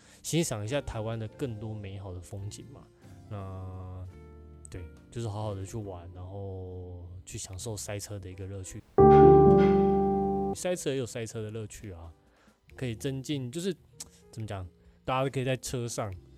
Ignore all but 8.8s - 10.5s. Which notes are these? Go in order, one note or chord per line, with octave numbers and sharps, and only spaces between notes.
D2 G4
F3
G3